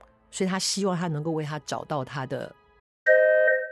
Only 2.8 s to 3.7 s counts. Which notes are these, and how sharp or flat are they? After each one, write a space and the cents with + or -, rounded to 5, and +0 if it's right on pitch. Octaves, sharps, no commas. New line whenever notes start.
C5 -20 D#5 -5